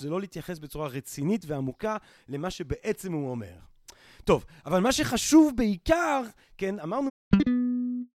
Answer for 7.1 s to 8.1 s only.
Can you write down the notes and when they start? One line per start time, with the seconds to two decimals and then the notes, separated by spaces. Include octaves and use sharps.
7.33 G3
7.40 D4
7.46 B3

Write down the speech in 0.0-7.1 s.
זה לא להתייחס בצורה רצינית ועמוקה למה שבעצם הוא אומר. טוב, אבל מה שחשוב בעיקר, כן, אמרנו